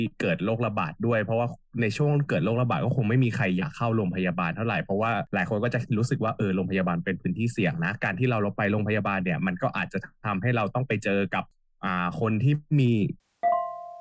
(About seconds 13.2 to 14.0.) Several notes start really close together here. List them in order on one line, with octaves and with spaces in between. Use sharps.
F5 E5 C6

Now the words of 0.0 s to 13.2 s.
เกิดโรคระบาดด้วย เพราะว่าในช่วงเกิดโรคระบาดก็คงไม่มีใครอยากเข้าโรงพยาบาลเท่าไหร่เพราะว่าหลายคนก็จะรู้สึกว่าเออโรงพยาบาลเป็นพื้นที่เสี่ยงนะการที่เราเราไปโรงพยาบาลเนี่ยมันก็อาจจะทำให้เราต้องไปเจอกับอ่าคนที่มี